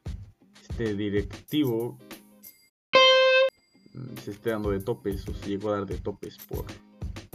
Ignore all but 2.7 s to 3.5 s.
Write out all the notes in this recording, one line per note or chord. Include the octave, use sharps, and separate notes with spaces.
C5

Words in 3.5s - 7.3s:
se esté dando de topes o se llegó a dar de topes por